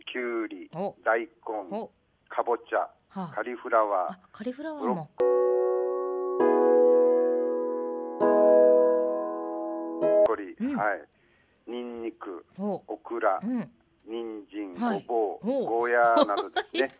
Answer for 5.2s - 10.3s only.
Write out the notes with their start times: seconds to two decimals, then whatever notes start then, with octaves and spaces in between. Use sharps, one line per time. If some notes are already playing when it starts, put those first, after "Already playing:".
Already playing: C#4 F#4 B4
6.40 B3 E4 G#4 B4
8.20 G#3 B3 E4
10.01 E4 G#4 D#5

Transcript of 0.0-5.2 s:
きゅうりお、大根、お、かぼちゃ、はカリフラあ。ワあ、カリフラー、ブロッ。